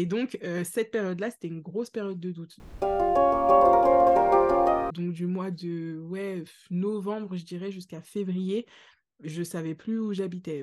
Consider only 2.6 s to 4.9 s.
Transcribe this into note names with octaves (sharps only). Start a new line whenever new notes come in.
G3 F5
F4
C#4 C#5
A#3
G3 C#5
F4 C5
A#4
C#4 C5
A#3
C5
G3 A#4
F4 G4
C#4 F4
A#3 D#5